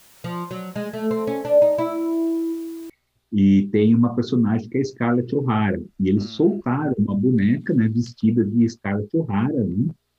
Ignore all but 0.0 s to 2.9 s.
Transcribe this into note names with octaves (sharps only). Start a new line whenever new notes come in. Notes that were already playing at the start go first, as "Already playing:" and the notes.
F3
F#3
G#3
A3
C4
C#4
D4
D#4
E4